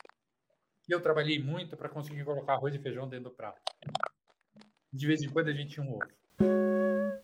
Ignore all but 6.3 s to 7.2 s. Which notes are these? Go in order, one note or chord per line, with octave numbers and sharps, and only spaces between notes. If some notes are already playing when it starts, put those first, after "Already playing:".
G#3 F#4 C#5